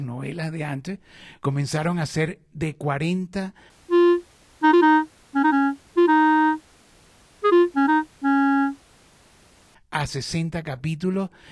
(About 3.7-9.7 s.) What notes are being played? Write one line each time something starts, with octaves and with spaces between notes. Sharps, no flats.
F4
D#4
F4
D#4
C#4
D#4
C#4
F4
D#4
G#4
F4
C#4
D#4
C#4